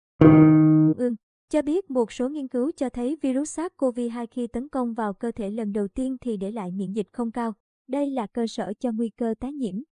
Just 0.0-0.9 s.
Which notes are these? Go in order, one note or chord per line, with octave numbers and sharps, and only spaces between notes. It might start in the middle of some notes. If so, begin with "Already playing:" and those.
D#3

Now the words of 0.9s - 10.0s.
ương, cho biết một số nghiên cứu cho thấy virus SARS-CoV-2 khi tấn công vào cơ thể lần đầu tiên thì để lại miễn dịch không cao. Đây là cơ sở cho nguy cơ tái nhiễm.